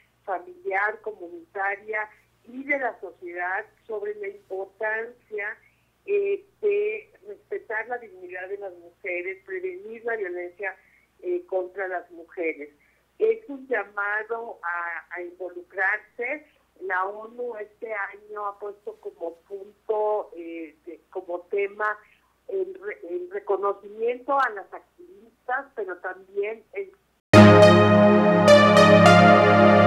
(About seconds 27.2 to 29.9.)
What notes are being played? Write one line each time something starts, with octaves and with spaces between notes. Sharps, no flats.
G#2 F3 G#3 D#5
D#5
D5
D#5
F5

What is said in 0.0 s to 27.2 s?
familiar, comunitaria y de la sociedad sobre la importancia eh, de respetar la dignidad de las mujeres, prevenir la violencia eh, contra las mujeres. Es un llamado a, involucrarse. La ONU este año ha puesto como punto, eh, como tema, el, reconocimiento a las activistas, pero también el,